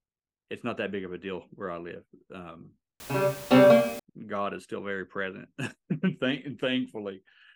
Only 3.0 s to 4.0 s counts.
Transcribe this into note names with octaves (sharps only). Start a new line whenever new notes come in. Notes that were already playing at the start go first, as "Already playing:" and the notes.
C#3 G3
C#3 G3 C4
A#3